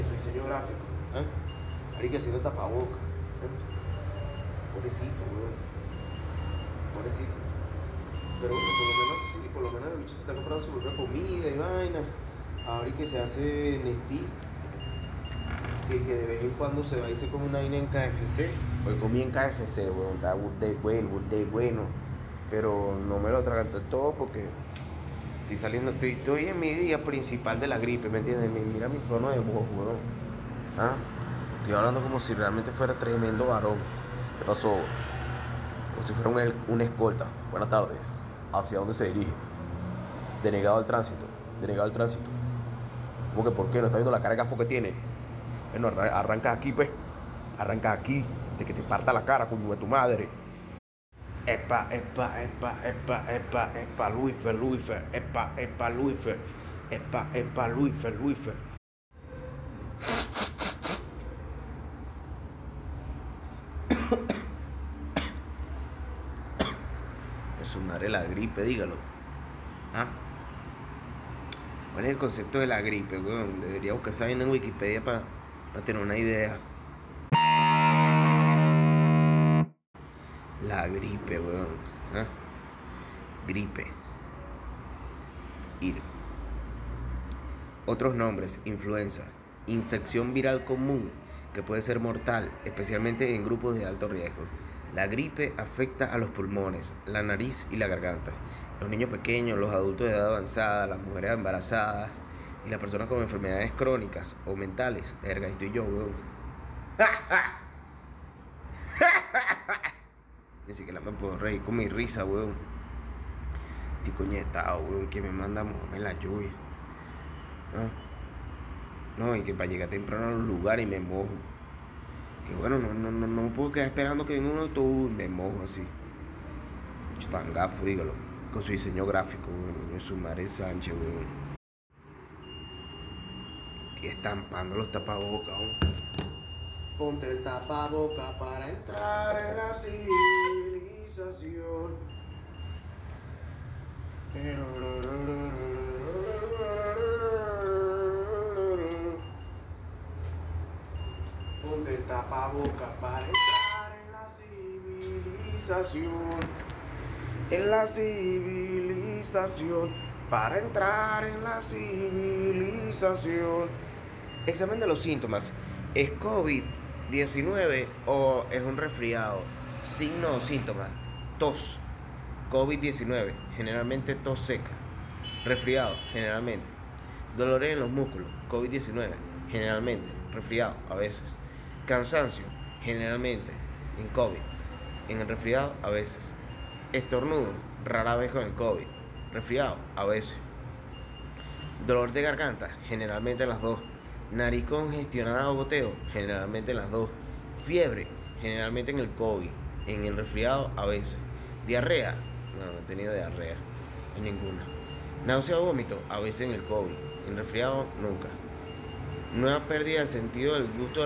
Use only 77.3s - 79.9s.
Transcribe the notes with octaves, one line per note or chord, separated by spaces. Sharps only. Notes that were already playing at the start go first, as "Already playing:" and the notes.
D#2 A#5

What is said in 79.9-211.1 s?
La gripe, weón. ¿Ah? Gripe. Ir. Otros nombres, influenza, infección viral común que puede ser mortal, especialmente en grupos de alto riesgo. La gripe afecta a los pulmones, la nariz y la garganta. Los niños pequeños, los adultos de edad avanzada, las mujeres embarazadas y las personas con enfermedades crónicas o mentales. Verga, estoy yo, weón. Ni siquiera me puedo reír con mi risa, weón. Estoy coñetado, weón, que me manda a la lluvia. Ah. No, y que para llegar temprano a los lugares y me mojo. Que bueno, no, no, no, no me puedo quedar esperando que venga un autobús y me mojo así. Bicho tan gafo, dígalo. Con su diseño gráfico. Es su madre Sánchez, weón. estampando los tapabocas. Ponte el tapaboca para entrar en la civilización. El tapaboca para entrar en la civilización. En la civilización. Para entrar en la civilización. Examen de los síntomas. ¿Es COVID-19 o es un resfriado? Signo o síntoma. Tos. COVID-19. Generalmente tos seca. Resfriado. Generalmente. Dolores en los músculos. COVID-19. Generalmente. Resfriado. A veces. Cansancio. Generalmente. En COVID. En el resfriado. A veces. Estornudo. Rara vez con el COVID. Resfriado. A veces. Dolor de garganta. Generalmente las dos. Nariz congestionada o goteo, generalmente las dos. Fiebre, generalmente en el COVID. En el resfriado, a veces. Diarrea, no, he tenido diarrea. Ninguna. Náusea o vómito, a veces en el COVID. En resfriado, nunca. Nueva pérdida del sentido del gusto